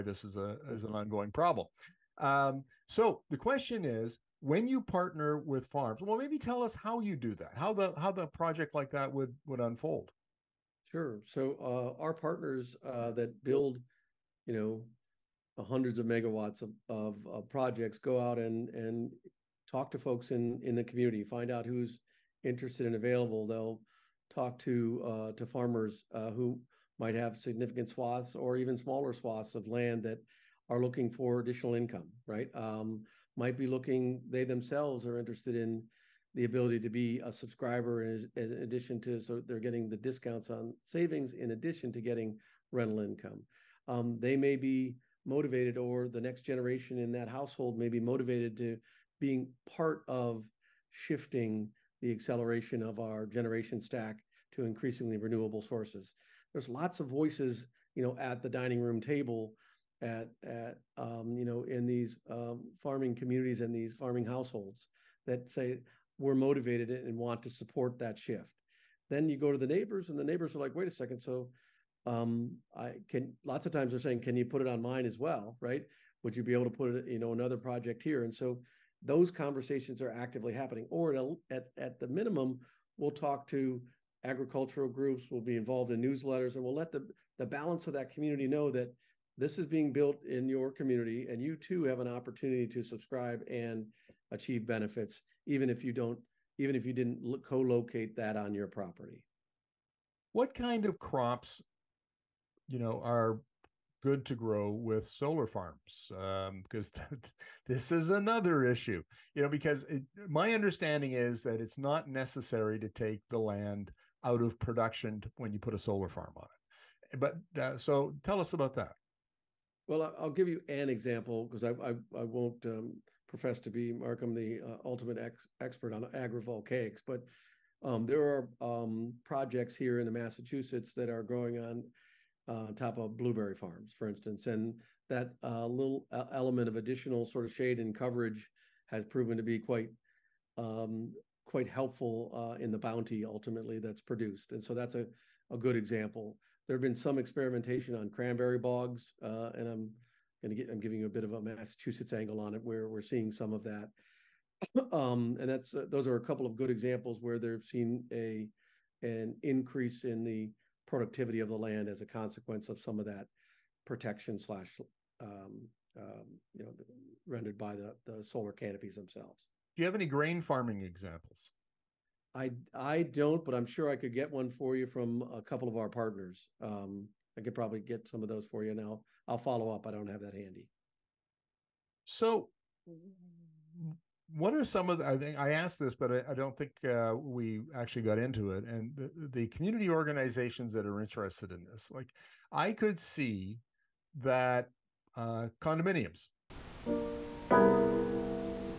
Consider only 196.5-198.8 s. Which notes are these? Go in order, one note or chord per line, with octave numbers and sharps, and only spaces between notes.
A#3 D4
C2 G3 B3 E4 G#4 A#4 G#6